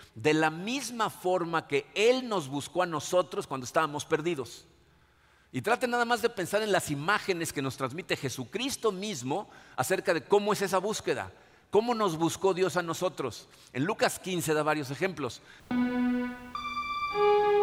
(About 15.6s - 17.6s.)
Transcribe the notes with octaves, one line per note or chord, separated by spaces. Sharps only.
B3
D6
G#4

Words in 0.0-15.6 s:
de la misma forma que Él nos buscó a nosotros cuando estábamos perdidos. Y traten nada más de pensar en las imágenes que nos transmite Jesucristo mismo acerca de cómo es esa búsqueda. ¿Cómo nos buscó Dios a nosotros? En Lucas 15 da varios ejemplos.